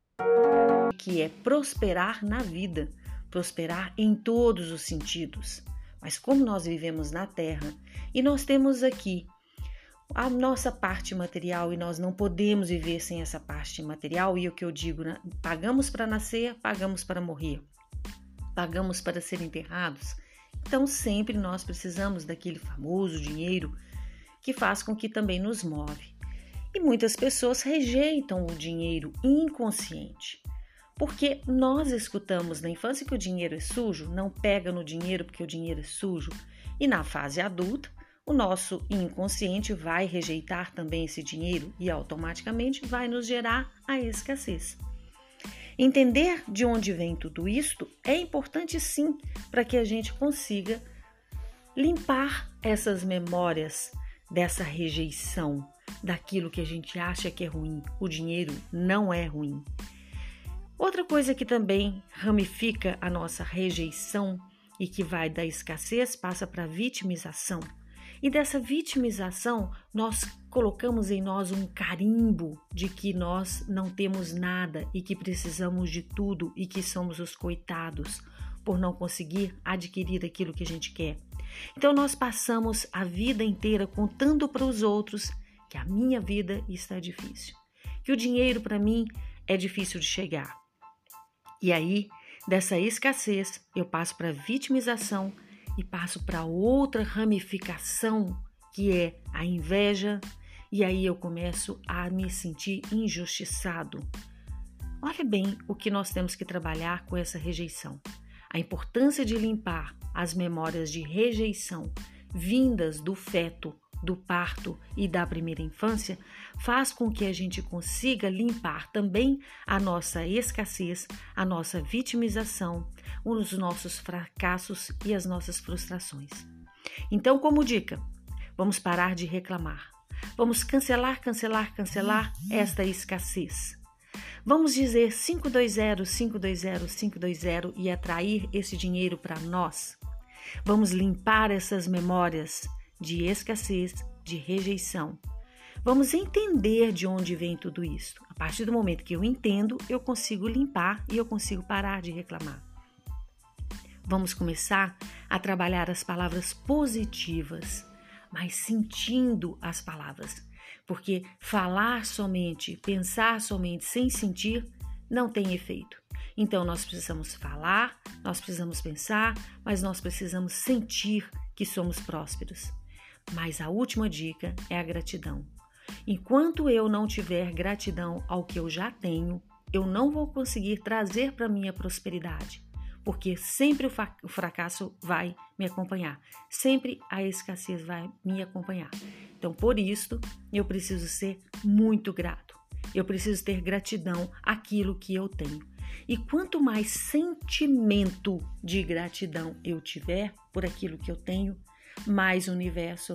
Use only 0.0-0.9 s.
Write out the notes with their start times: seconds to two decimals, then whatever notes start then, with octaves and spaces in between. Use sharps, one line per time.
0.19 F#3 A#4
0.36 A#3
0.43 C#4
0.52 C#3
0.69 F#3 C#4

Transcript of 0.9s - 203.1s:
que é prosperar na vida, prosperar em todos os sentidos. Mas como nós vivemos na Terra e nós temos aqui a nossa parte material e nós não podemos viver sem essa parte material. E o que eu digo, né? pagamos para nascer, pagamos para morrer, pagamos para ser enterrados. Então sempre nós precisamos daquele famoso dinheiro que faz com que também nos move. E muitas pessoas rejeitam o dinheiro inconsciente. Porque nós escutamos na infância que o dinheiro é sujo, não pega no dinheiro porque o dinheiro é sujo. E na fase adulta, o nosso inconsciente vai rejeitar também esse dinheiro e automaticamente vai nos gerar a escassez. Entender de onde vem tudo isto é importante sim para que a gente consiga limpar essas memórias dessa rejeição, daquilo que a gente acha que é ruim. O dinheiro não é ruim. Outra coisa que também ramifica a nossa rejeição e que vai da escassez passa para a vitimização. E dessa vitimização, nós colocamos em nós um carimbo de que nós não temos nada e que precisamos de tudo e que somos os coitados por não conseguir adquirir aquilo que a gente quer. Então nós passamos a vida inteira contando para os outros que a minha vida está difícil, que o dinheiro para mim é difícil de chegar. E aí, dessa escassez, eu passo para vitimização e passo para outra ramificação que é a inveja, e aí eu começo a me sentir injustiçado. Olha bem o que nós temos que trabalhar com essa rejeição. A importância de limpar as memórias de rejeição vindas do feto do parto e da primeira infância faz com que a gente consiga limpar também a nossa escassez, a nossa vitimização, os nossos fracassos e as nossas frustrações. Então, como dica, vamos parar de reclamar. Vamos cancelar, cancelar, cancelar esta escassez. Vamos dizer 520, 520, 520 e atrair esse dinheiro para nós. Vamos limpar essas memórias de escassez, de rejeição. Vamos entender de onde vem tudo isso. A partir do momento que eu entendo, eu consigo limpar e eu consigo parar de reclamar. Vamos começar a trabalhar as palavras positivas, mas sentindo as palavras. Porque falar somente, pensar somente sem sentir não tem efeito. Então nós precisamos falar, nós precisamos pensar, mas nós precisamos sentir que somos prósperos. Mas a última dica é a gratidão. Enquanto eu não tiver gratidão ao que eu já tenho, eu não vou conseguir trazer para minha prosperidade, porque sempre o fracasso vai me acompanhar, sempre a escassez vai me acompanhar. Então, por isso, eu preciso ser muito grato. Eu preciso ter gratidão àquilo que eu tenho. E quanto mais sentimento de gratidão eu tiver por aquilo que eu tenho, mais o universo